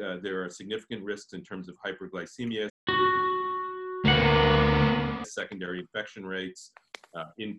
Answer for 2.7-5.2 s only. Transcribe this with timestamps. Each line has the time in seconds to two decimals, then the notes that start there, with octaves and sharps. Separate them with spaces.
2.89 F#4
4.05 D2 A#3 B3 F#5